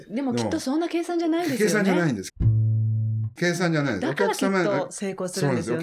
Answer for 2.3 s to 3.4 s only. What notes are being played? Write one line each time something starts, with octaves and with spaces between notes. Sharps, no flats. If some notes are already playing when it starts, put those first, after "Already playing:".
A2 C#3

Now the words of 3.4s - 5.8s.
計算じゃないんです。だからきっと成功するんですよね。